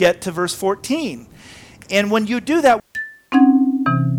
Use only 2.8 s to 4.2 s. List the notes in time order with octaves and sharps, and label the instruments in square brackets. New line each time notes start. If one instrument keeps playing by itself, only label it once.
[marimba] A6
C4 C#4 D#4 F#5 G#6
C3 E3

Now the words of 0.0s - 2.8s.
get to verse 14. And when you do that,